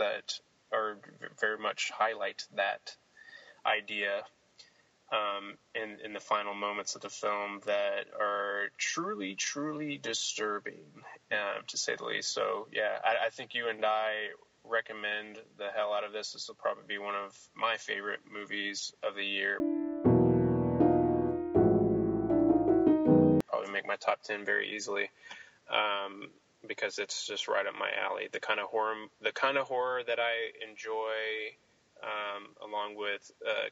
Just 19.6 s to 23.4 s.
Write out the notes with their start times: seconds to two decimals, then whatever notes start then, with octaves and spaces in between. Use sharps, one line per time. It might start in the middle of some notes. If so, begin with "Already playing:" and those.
Already playing: D4 E4
20.05 E2 B2 F#3 A#3
20.80 D#4 F4
21.55 A1 A2 F3 G#3 E4 F#4
22.30 D4 E4
22.49 D#4 F4
22.68 E4 F#4
22.87 D#4
23.05 F#2 D#3 G#3 B3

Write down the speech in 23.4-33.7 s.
Probably make my top ten very easily. Um, because it's just right up my alley. The kind of horror, the kind of horror that I enjoy, um, along with uh,